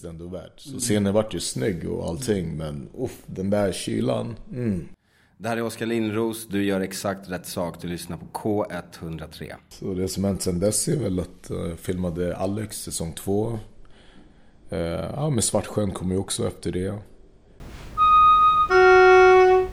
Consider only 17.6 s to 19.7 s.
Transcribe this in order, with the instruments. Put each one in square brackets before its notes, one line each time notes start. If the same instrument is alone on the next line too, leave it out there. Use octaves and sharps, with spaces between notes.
[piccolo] D#6
[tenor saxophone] F#4 [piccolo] F6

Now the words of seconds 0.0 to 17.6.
det ändå värt. Så scenen vart ju snygg och allting. Men uff, den där kylan. Mm. Det här är Oskar Lindros. Du gör exakt rätt sak. Du lyssnar på K103. Så det som hänt sen dess är väl att jag uh, filmade Alex säsong 2. Uh, ja, men Svartsjön kommer ju också efter det.